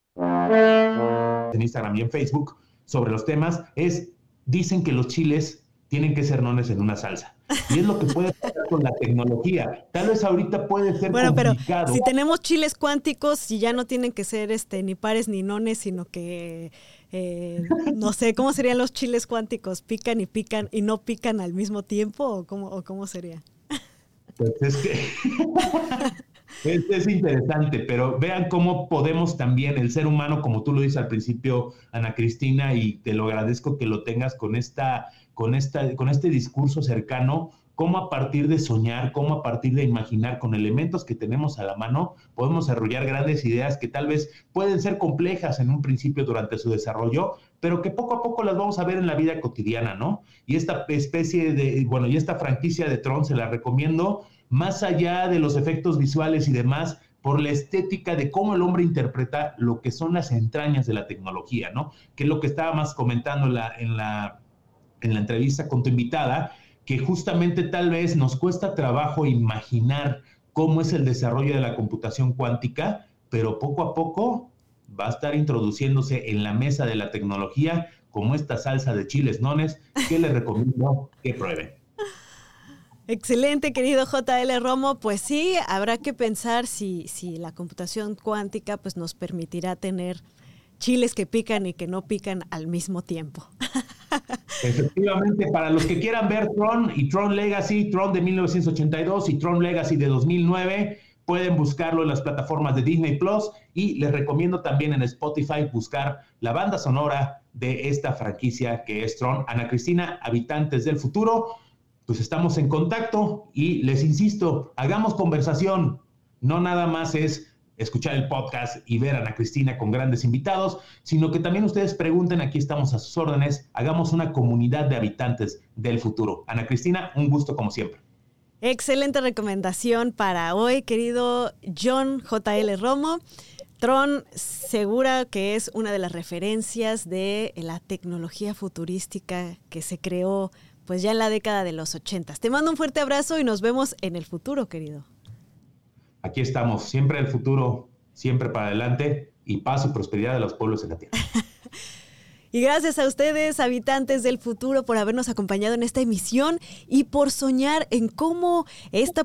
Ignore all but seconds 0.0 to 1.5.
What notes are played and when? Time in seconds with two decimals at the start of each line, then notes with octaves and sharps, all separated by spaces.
0.18 F2
0.49 A3
0.96 A#2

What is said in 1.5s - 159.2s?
en Instagram y en Facebook, sobre los temas. Es, dicen que los chiles tienen que ser nones en una salsa. Y es lo que puede pasar con la tecnología. Tal vez ahorita puede ser bueno, pero si tenemos chiles cuánticos y ya no tienen que ser este ni pares ni nones, sino que eh, no sé cómo serían los chiles cuánticos, pican y pican y no pican al mismo tiempo o cómo o cómo sería. Pues es que es, interesante, pero vean cómo podemos también, el ser humano, como tú lo dices al principio, Ana Cristina, y te lo agradezco que lo tengas con esta con, esta, con este discurso cercano, cómo a partir de soñar, cómo a partir de imaginar con elementos que tenemos a la mano, podemos desarrollar grandes ideas que tal vez pueden ser complejas en un principio durante su desarrollo, pero que poco a poco las vamos a ver en la vida cotidiana, ¿no? Y esta especie de, bueno, y esta franquicia de Tron se la recomiendo, más allá de los efectos visuales y demás, por la estética de cómo el hombre interpreta lo que son las entrañas de la tecnología, ¿no? Que es lo que estábamos comentando en la, en la en la entrevista con tu invitada, que justamente tal vez nos cuesta trabajo imaginar cómo es el desarrollo de la computación cuántica, pero poco a poco va a estar introduciéndose en la mesa de la tecnología como esta salsa de chiles nones que les recomiendo que prueben. Excelente, querido JL Romo. Pues sí, habrá que pensar si, si la computación cuántica pues, nos permitirá tener chiles que pican y que no pican al mismo tiempo. Efectivamente, para los que quieran ver Tron y Tron Legacy, Tron de 1982 y Tron Legacy de 2009, pueden buscarlo en las plataformas de Disney Plus y les recomiendo también en Spotify buscar la banda sonora de esta franquicia que es Tron. Ana Cristina, Habitantes del Futuro, pues estamos en contacto y les insisto, hagamos conversación, no nada más es escuchar el podcast y ver a Ana Cristina con grandes invitados, sino que también ustedes pregunten, aquí estamos a sus órdenes, hagamos una comunidad de habitantes del futuro. Ana Cristina, un gusto como siempre. Excelente recomendación para hoy, querido John JL Romo. Tron segura que es una de las referencias de la tecnología futurística que se creó pues ya en la década de los 80. Te mando un fuerte abrazo y nos vemos en el futuro, querido aquí estamos, siempre el futuro, siempre para adelante y paz y prosperidad de los pueblos en la tierra. Y gracias a ustedes, habitantes del futuro, por habernos acompañado en esta emisión y por soñar en cómo esta